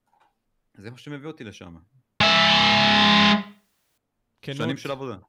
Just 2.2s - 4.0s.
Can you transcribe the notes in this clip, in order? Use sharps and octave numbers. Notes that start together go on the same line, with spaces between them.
G#3 E5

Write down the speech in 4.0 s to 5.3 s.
כנות, שנים של עבודה.